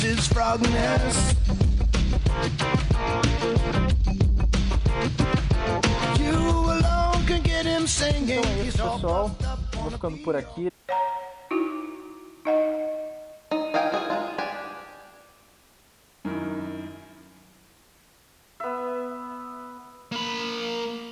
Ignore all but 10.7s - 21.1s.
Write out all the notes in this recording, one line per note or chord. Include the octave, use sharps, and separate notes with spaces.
C#5 F#5 A#5
D#4 E4 F#4
D#4 D#5 F#5
D#4
D#4 D#5 F5 G5 G#5
F#4 G#4 G5 G#5
G#3 D#4 F4
D4 G4 G#5
F#2 D#3 E4
B3 E5
A#3 B5